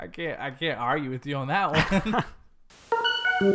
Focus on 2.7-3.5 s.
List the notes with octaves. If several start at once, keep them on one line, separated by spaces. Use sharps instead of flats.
A#4
F#6
F#5
G3